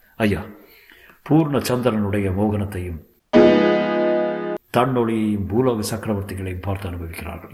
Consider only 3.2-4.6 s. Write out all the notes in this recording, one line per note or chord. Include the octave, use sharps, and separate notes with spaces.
F3 G#3 B3 D#4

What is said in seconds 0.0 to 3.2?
ஐயா பூர்ண சந்திரனுடைய மோகனத்தையும்